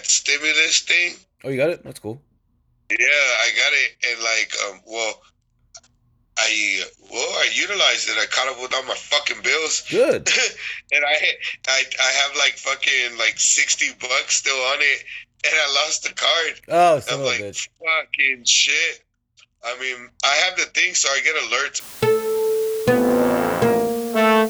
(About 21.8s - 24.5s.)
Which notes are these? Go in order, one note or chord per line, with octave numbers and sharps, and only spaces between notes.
A4
A1 F2 B3
A#3
A3